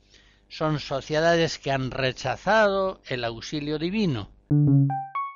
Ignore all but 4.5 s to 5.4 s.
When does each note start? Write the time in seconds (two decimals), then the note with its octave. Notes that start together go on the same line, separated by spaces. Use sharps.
4.51 D3
4.67 C#3
4.90 G5
5.15 C#6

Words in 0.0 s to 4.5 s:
Son sociedades que han rechazado el auxilio divino,